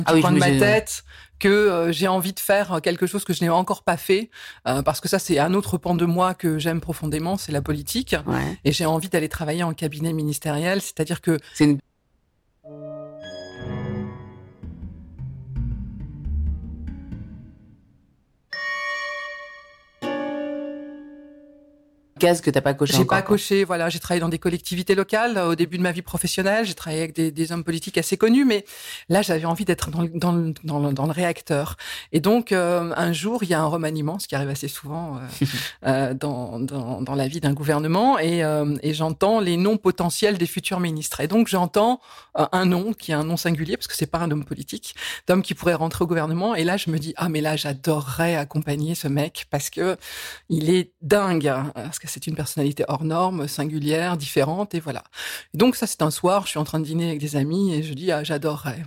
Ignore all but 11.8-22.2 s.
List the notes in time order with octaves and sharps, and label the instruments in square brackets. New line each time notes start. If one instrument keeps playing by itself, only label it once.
[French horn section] D3 D#5
[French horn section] F#2 [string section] G#6
[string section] G1 C#2 B2
[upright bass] E2
F#3
C3
A#1
G2
D3
D2
D#3
D#2
C#4
G#2
[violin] D5 C#6 [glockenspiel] A#6
[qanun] C#4 D4 C#5 D5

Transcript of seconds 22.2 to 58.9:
case que t'as pas cochée j'ai pas coché. Voilà, j'ai travaillé dans des collectivités locales euh, au début de ma vie professionnelle. J'ai travaillé avec des, des hommes politiques assez connus, mais là j'avais envie d'être dans, le- dans, le- dans, le- dans le réacteur. Et donc euh, un jour il y a un remaniement, ce qui arrive assez souvent euh, euh, dans, dans, dans la vie d'un gouvernement, et, euh, et j'entends les noms potentiels des futurs ministres. Et donc j'entends euh, un nom qui est un nom singulier parce que c'est pas un homme politique, d'homme qui pourrait rentrer au gouvernement. Et là je me dis ah mais là j'adorerais accompagner ce mec parce que il est dingue, hein, parce que c'est une personnalité hors norme, singulière, différente, et voilà. Donc ça, c'est un soir, je suis en train de dîner avec des amis, et je dis, ah, j'adorerais,